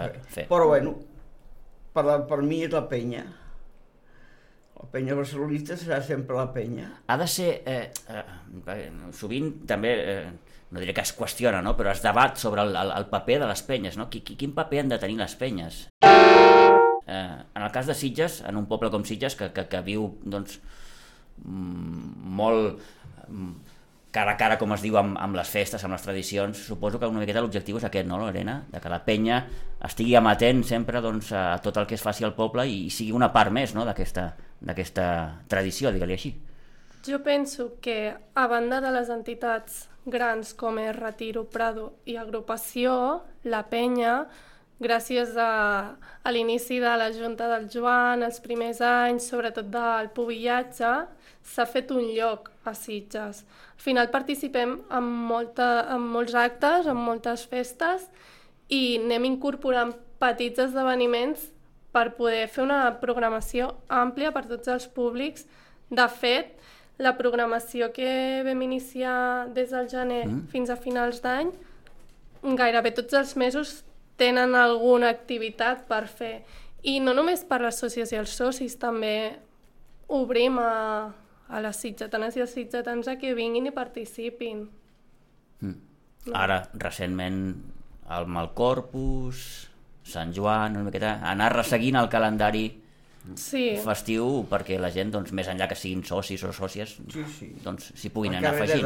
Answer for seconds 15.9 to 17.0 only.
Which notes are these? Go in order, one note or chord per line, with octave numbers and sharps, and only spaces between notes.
G3 A3 F4 F#4 G5
A#4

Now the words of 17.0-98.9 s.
Eh, en el cas de Sitges, en un poble com Sitges, que, que, que viu doncs, mm, molt mm, cara a cara, com es diu, amb, amb les festes, amb les tradicions, suposo que una miqueta l'objectiu és aquest, no, Lorena? De que la penya estigui amatent sempre doncs, a tot el que es faci al poble i, i sigui una part més no, d'aquesta d'aquesta tradició, digue-li així. Jo penso que, a banda de les entitats grans com és Retiro, Prado i Agrupació, la penya, gràcies a, a l'inici de la Junta del Joan, els primers anys, sobretot del pubillatge, s'ha fet un lloc a Sitges. Al final participem en, molta, en molts actes, en moltes festes, i anem incorporant petits esdeveniments per poder fer una programació àmplia per tots els públics. De fet, la programació que vam iniciar des del gener mm. fins a finals d'any, gairebé tots els mesos tenen alguna activitat per fer. I no només per les sòcies i els socis, també obrim a, a les sitgetanes i els sitgetans a que vinguin i participin. Mm. Ara, recentment, el Malcorpus, Sant Joan, una miqueta, anar resseguint el calendari Sí, festiu perquè la gent, doncs, més enllà que siguin socis o sòcies, Sí, sí. doncs s'hi puguin La anar afegint.